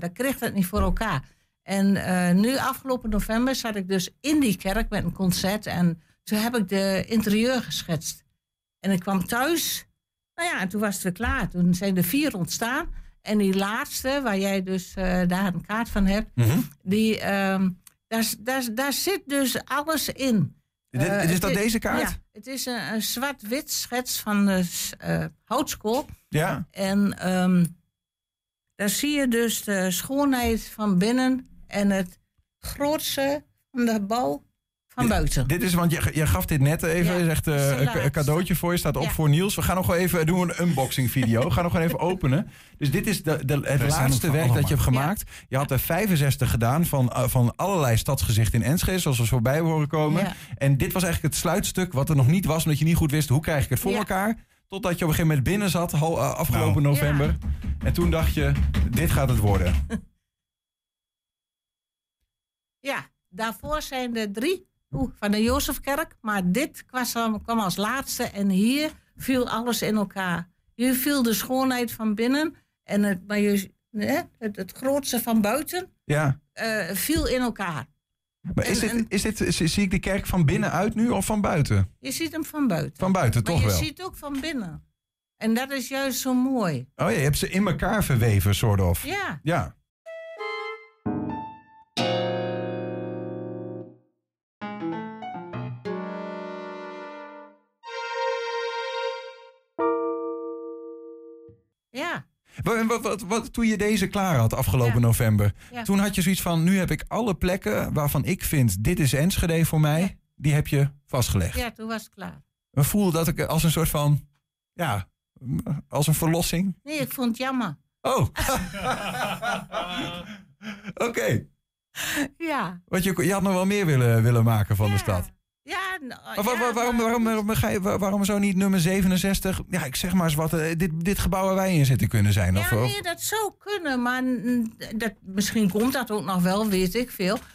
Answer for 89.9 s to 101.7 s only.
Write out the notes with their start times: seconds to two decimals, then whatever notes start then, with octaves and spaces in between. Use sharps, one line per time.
90.06 E5
90.38 G#4 A4 C6
91.05 D#2 G#2 B2 D3
91.29 A5
91.97 A#2 F#3 C4 D#4
94.61 G#3
94.80 E3
94.92 A3
95.22 F#5
95.34 F3
95.53 B1
95.85 F#3 G#3 D4 A#4 B4
97.82 A#4 C5 A#5
99.79 E4 A#4 D6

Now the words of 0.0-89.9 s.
Dat kreeg dat niet voor elkaar. En nu afgelopen november zat ik dus in die kerk met een concert. En toen heb ik de interieur geschetst. En ik kwam thuis. Nou ja, en toen was het weer klaar. Toen zijn er vier ontstaan. En die laatste, waar jij dus eh, daar een kaart van hebt. Mhm. Die, ehm, daar, daar, daar zit dus alles in. Dit- Eh, is dat deze kaart? Ja, het is een, een zwart-wit schets van de eh, houtskool. Ja. En ehm, daar zie je dus de schoonheid van binnen en het grootste van de bouw van buiten. Dit is, want je, je gaf dit net even, Ja, je zegt eh, een, cadeautje voor je, staat op Ja. voor Niels. We gaan nog wel even doen een unboxing video. We gaan nog gewoon even openen. Dus dit is de, de, het laatste werk dat je hebt gemaakt. Je had er 65 gedaan van, eh, van allerlei stadsgezichten in Enschede, zoals we voorbij horen komen. Ja. En dit was eigenlijk het sluitstuk wat er nog niet was, omdat je niet goed wist hoe krijg ik het voor Ja. elkaar. Totdat je op een gegeven moment binnen zat, eh, afgelopen Nou. november. En toen dacht je, dit gaat het worden. Ja, daarvoor zijn er drie oeh, van de Jozefkerk. Maar dit kwam, kwam als laatste en hier viel alles in elkaar. Hier viel de schoonheid van binnen en het, maar je, hè, het, het grootste van buiten Ja. eh, viel in elkaar. Maar is dit, en- is dit, zie ik de kerk van binnenuit nu of van buiten? Je ziet hem van buiten. Van buiten, maar toch je wel. ziet ook van binnen. En dat is juist zo mooi. Oh ja, je hebt ze in elkaar verweven, soort of. Ja, Ja.